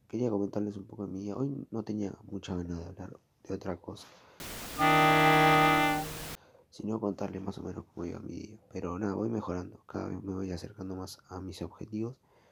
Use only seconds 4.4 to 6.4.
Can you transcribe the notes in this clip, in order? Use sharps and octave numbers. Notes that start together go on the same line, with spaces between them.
D#3 D4 E4 E5 G5 D#6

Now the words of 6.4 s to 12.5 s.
sino contarles más o menos cómo iba mi día. Pero nada, voy mejorando. Cada vez me voy acercando más a mis objetivos,